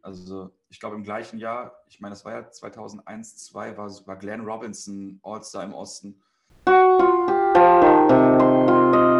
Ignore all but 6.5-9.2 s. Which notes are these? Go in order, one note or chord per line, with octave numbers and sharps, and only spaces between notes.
F#4
F4
G4
F3
D#3
C3
C6
F4
D#5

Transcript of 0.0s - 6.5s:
Also ich glaube im gleichen Jahr, ich meine, das war ja 2001, 2002, war, war Glenn Robinson All-Star im Osten.